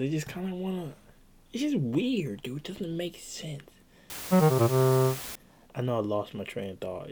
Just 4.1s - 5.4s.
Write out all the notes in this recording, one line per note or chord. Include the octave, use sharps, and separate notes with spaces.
F#3
D#3
C3
A#2
C3